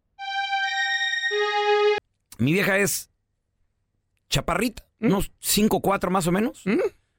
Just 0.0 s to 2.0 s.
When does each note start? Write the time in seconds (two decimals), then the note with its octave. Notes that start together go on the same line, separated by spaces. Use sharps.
0.17 G5
0.60 A#6
1.30 G#4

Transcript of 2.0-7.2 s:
mi vieja es chaparrita, ¿Mm? unos 5 4 más o menos.